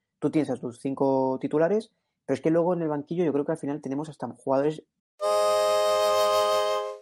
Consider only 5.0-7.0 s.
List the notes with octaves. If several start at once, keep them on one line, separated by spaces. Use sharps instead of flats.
G#4 C5 D#5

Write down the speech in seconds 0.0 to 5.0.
Tú tienes a tus cinco titulares, pero es que luego en el banquillo yo creo que al final tenemos hasta jugadores,